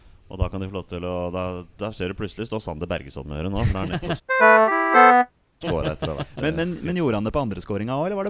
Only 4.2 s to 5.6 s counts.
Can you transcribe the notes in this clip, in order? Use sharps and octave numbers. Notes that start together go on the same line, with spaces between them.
C5
A3 B4
E4 G4
B3 A4 C5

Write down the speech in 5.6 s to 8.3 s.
scora etter å vært Men, men, men gjorde han det på andreskåringa òg, eller var